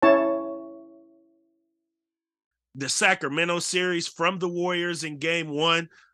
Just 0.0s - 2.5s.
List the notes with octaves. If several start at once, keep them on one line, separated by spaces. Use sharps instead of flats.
C#4 E4 C#5 A5